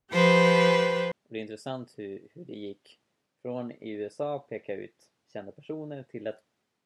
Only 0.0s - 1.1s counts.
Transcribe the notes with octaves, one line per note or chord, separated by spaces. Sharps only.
F3 G4 B4 C5